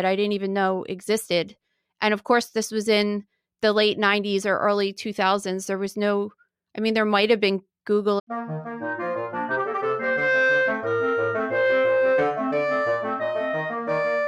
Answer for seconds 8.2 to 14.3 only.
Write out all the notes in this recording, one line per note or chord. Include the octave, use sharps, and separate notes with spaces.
A#3
D#3
A#3
A#2 D#4
F3 A#3 F4
A#2 F4
F3 A#3 D4
C3 D#4
G4
G3 A#3 A4
G4
C3 A4
G3 A#3 C5
D3 C5
A3 C4
D3
A3 C4
A2 A#4
A3 C4
A2
A3 C4
A#2 C5
G3 C4
A#2
G3 C4
D3
A3 C4
D3 D5
A3 C4
A#2
A3 C4
A#2 D#5
A3 C4
D#3
A#3
D#3 D5
A#3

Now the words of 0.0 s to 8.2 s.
i didn't even know existed and of course this was in the late 90s or early 2000s there was no i mean there might have been google